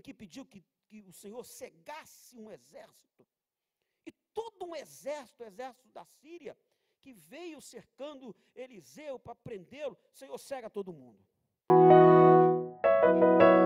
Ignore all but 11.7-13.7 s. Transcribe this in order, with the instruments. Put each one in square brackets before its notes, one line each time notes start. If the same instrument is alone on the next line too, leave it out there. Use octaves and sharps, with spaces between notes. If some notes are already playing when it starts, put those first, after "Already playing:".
Already playing: [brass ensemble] E3 B3 F#4 [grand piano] G#5 B5
[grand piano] D#5 F#5
C#5 E5
[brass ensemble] F#3 B3 E4 [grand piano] B4 D#5
[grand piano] B4 D#5
C#5 E5